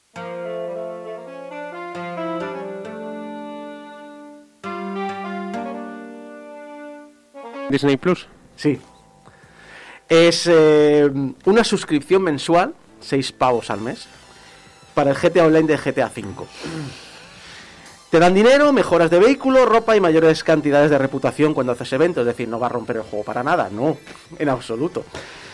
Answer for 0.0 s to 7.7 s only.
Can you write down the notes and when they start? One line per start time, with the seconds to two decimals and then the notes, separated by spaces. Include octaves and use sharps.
0.15 F3 A#3
0.45 A3
0.67 G3
0.75 A3
1.05 A3
1.16 A#3
1.27 C#4
1.50 D4
1.72 F4
1.95 F3 F4
2.17 E4
2.40 G3 D4
2.54 C#4
2.62 D4
2.85 A3
4.64 G3 F4
4.94 G4
5.09 G3
5.24 F4
5.54 A#3 D4
5.64 C#4
5.74 D4
7.34 C#4
7.43 A#3
7.53 C#4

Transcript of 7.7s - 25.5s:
Disney Plus? Sí. Es eh, una suscripción mensual, 6 pavos al mes, para el GTA Online de GTA V. Te dan dinero, mejoras de vehículo, ropa y mayores cantidades de reputación cuando haces eventos. Es decir, no va a romper el juego para nada, no, en absoluto.